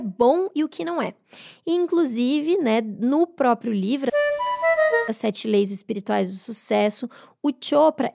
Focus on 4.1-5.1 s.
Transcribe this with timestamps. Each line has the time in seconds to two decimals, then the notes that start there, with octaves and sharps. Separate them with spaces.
4.12 D5
4.39 B5
4.62 E5
4.77 D#5
4.92 A#4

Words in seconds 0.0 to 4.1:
bom e o que não é. E, inclusive, né, no próprio livro